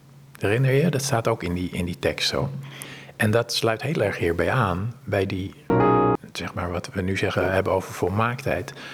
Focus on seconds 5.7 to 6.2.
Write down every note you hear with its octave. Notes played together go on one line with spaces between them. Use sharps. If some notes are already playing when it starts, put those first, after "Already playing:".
Already playing: B1 A#2 F#3 C#4 A#4
G#4